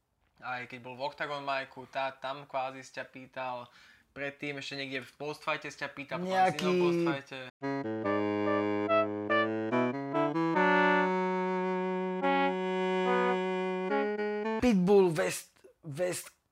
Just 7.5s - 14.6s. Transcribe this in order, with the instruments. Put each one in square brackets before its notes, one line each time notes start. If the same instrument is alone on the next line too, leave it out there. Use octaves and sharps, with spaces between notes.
[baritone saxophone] C#3
A2
[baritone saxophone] G#2 [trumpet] D5
[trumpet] D5
[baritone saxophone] G#2 [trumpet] E5
[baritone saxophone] A2 [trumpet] D5
[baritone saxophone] B2 [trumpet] E4
[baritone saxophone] C#3
[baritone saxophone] D3 [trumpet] E4
[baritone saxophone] E3
[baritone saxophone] F#3 [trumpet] D4
[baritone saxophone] F#3 [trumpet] C#4
[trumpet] B3
[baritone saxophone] G#3 [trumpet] C#4
[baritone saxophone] G#3
A3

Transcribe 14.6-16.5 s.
Pitbull West, West